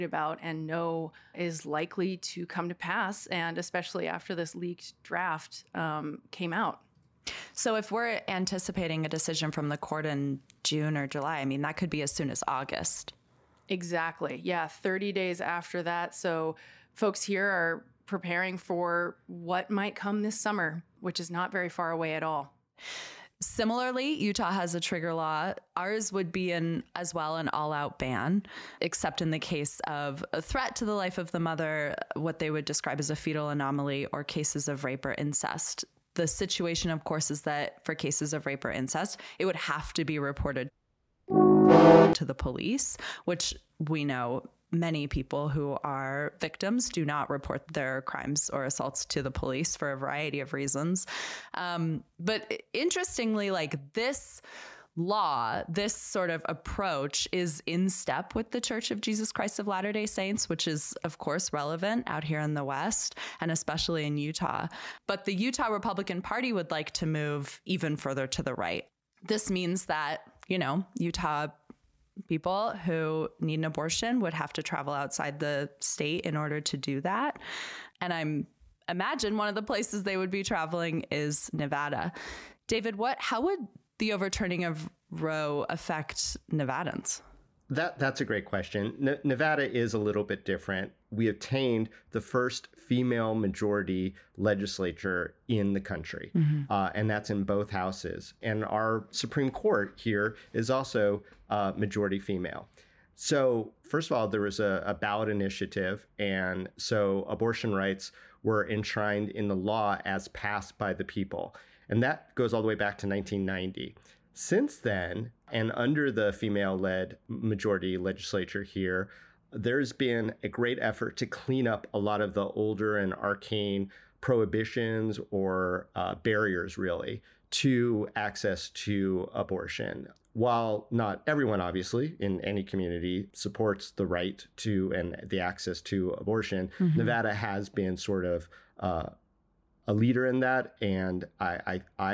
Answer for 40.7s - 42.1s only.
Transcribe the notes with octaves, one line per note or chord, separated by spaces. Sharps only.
G#1 F#4
G#2 C3 E3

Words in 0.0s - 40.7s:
about and know is likely to come to pass. And especially after this leaked draft um, came out. So, if we're anticipating a decision from the court in June or July, I mean, that could be as soon as August. Exactly. Yeah, 30 days after that. So, folks here are preparing for what might come this summer, which is not very far away at all. Similarly, Utah has a trigger law. Ours would be an as well an all-out ban, except in the case of a threat to the life of the mother, what they would describe as a fetal anomaly, or cases of rape or incest. The situation, of course, is that for cases of rape or incest, it would have to be reported